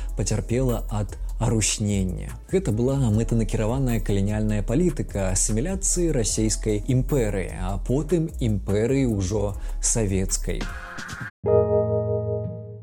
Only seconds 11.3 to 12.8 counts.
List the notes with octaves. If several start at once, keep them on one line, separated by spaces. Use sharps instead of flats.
F2 A2 G#4 A#4 D#5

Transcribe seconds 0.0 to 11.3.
пацярпела ад арушнення. Гэта была мэтанакіраваная каліяльная палітыка асіміляцыі расійскай імперыі, а потым імперыі ўжо савецкай.